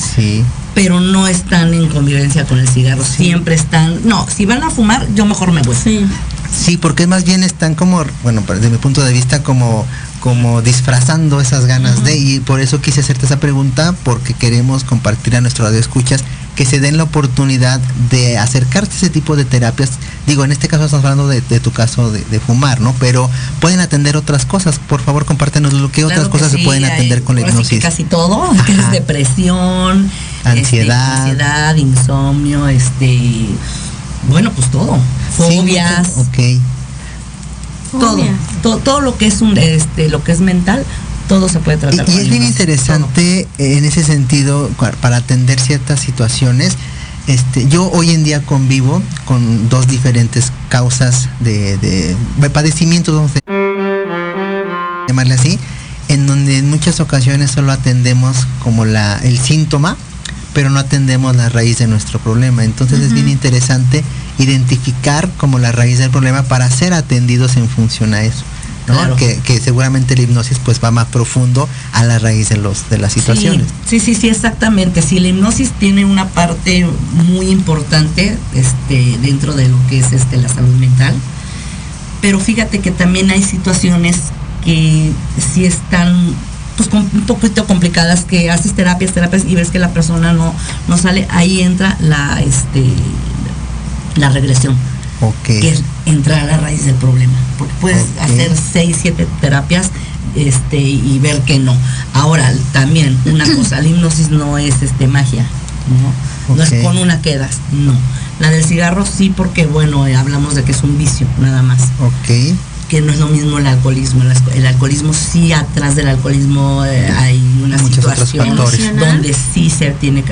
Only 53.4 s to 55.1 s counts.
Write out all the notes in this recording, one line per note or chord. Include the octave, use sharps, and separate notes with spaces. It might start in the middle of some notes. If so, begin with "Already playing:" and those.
G3
G3
F3
G3
F3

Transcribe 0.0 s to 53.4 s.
Sí. Pero no están en convivencia con el cigarro, siempre están, no, si van a fumar, yo mejor me voy. Sí. Sí, porque más bien están como, bueno, desde mi punto de vista, como como disfrazando esas ganas de y por eso quise hacerte esa pregunta porque queremos compartir a nuestros escuchas que se den la oportunidad de acercarse a ese tipo de terapias. Digo, en este caso estamos hablando de, tu caso de, fumar, ¿no? Pero pueden atender otras cosas. Por favor, compártenos lo que otras cosas se pueden atender con la hipnosis. casi todo, es depresión, este, ansiedad, ansiedad, insomnio, este, bueno, pues todo, fobias. ok todo, todo, lo que es un, este, lo que es mental, todo se puede tratar. Y, es bien interesante en ese sentido para atender ciertas situaciones. Este, yo hoy en día convivo con dos diferentes causas de, de, padecimientos, vamos a